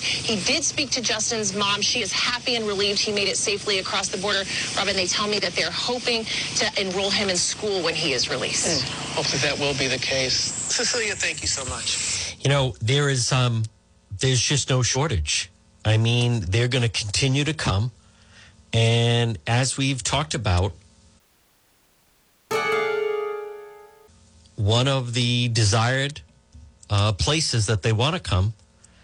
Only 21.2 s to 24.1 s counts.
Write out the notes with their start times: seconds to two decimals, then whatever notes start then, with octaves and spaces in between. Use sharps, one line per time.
22.51 G#4 A4 D5 F#5
22.72 F5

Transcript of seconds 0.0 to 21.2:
He did speak to Justin's mom. She is happy and relieved he made it safely across the border. Robin, they tell me that they're hoping to enroll him in school when he is released. Mm, hopefully that will be the case. Cecilia, thank you so much. You know, there is um there's just no shortage. I mean, they're going to continue to come. And as we've talked about,